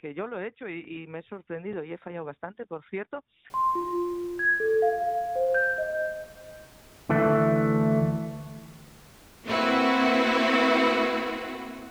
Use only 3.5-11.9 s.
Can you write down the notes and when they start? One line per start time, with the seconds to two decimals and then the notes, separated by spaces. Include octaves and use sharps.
3.54 C6
3.75 F4
4.39 G#6
4.60 A4
4.82 F5
5.36 C5
5.54 G6
5.78 D#5
7.10 D2 E3 A3
9.46 A#3 C4 E4 F#4 B4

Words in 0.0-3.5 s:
que yo lo he hecho y, y, me he sorprendido y he fallado bastante, por cierto.